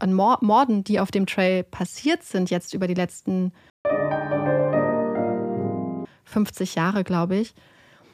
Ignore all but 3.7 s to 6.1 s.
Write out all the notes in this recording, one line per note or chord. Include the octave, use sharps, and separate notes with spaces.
D5
D3 G#3 D#4 D#5
G5
D3 G#3 D4 D5
C5
D5
A#2 G3 A#3 D4 D#5
A#2 G3 A#3 D#4 F5
C3 F3 G#3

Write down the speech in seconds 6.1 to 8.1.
50 Jahre, glaube ich,